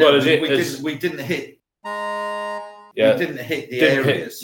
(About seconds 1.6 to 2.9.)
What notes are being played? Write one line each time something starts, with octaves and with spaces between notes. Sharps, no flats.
G#3 A#5